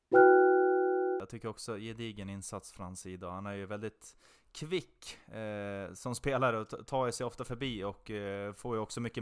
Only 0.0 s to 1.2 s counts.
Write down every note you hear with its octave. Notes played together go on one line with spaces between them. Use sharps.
E4 F#4 B4 G5 F6 F#6